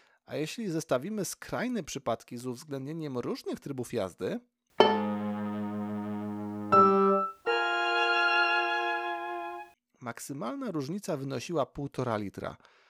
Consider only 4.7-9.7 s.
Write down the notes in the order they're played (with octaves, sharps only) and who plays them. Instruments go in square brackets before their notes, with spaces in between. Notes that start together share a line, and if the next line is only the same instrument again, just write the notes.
[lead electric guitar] G#2 [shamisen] A4
[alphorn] G3 [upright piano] E6
[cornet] F4 [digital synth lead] A#4 [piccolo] G#5 [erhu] F6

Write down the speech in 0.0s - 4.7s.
A jeśli zestawimy skrajne przypadki z uwzględnieniem różnych trybów jazdy,